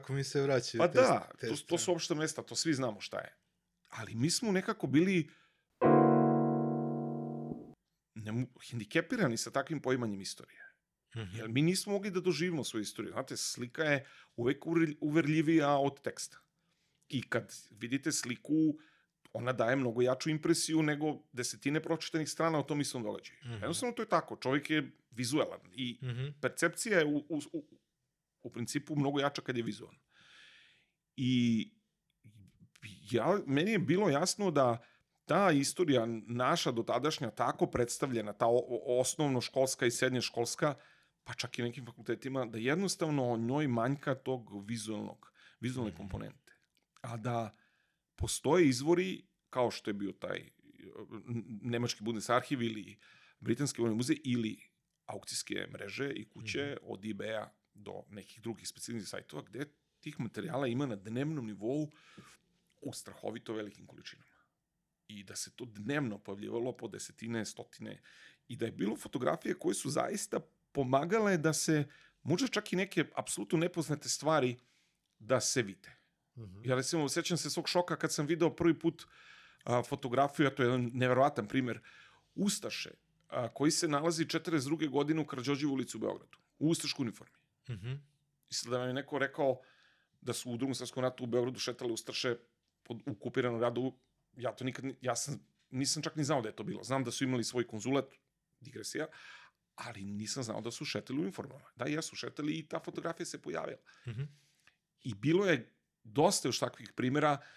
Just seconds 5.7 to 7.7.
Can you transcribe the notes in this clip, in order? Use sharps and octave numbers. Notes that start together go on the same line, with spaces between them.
D3 A#3 E4 F#4 B4 C5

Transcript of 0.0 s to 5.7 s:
tako mi se vraćaju. Pa te- da, te to, to su opšte mesta, to svi znamo šta je. Ali mi smo nekako bili